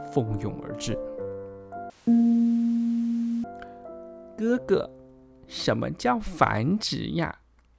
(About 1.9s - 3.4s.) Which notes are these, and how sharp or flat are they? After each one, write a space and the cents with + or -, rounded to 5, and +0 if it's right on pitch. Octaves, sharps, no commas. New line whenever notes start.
A#3 +0